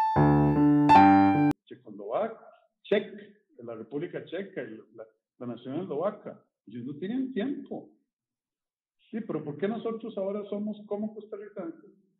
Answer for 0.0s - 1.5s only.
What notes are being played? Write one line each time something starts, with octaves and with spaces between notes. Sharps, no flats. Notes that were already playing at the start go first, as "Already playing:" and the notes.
Already playing: A5
D2
D3
A5
G2 G5
D3